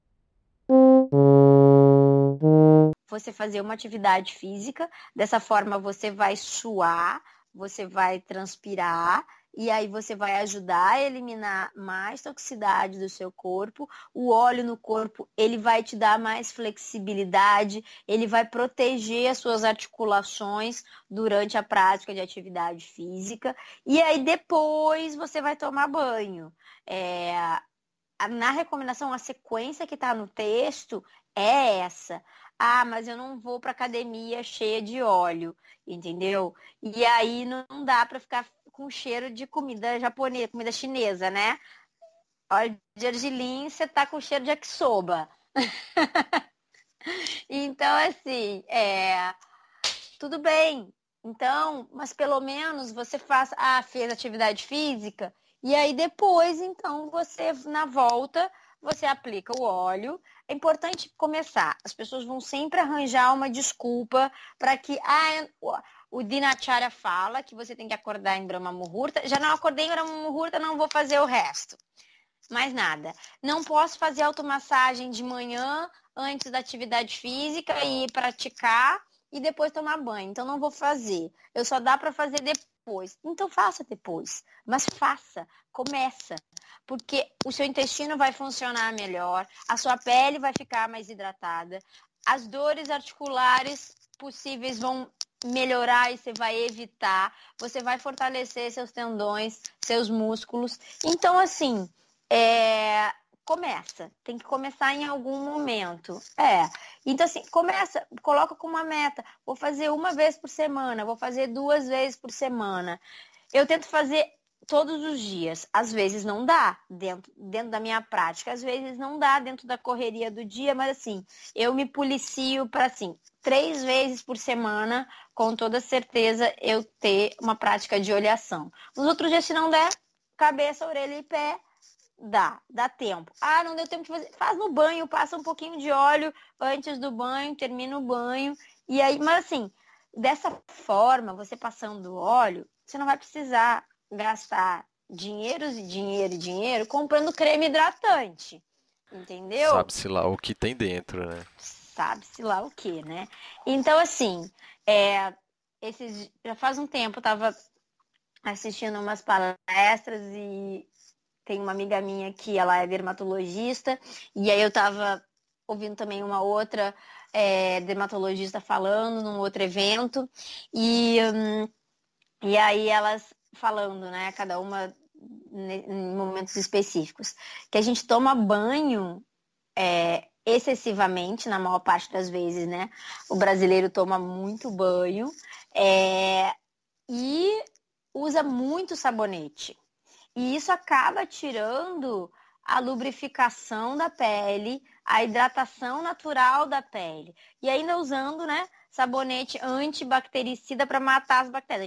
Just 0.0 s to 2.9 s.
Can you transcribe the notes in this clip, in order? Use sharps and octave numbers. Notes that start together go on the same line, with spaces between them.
C4
C#3
D#3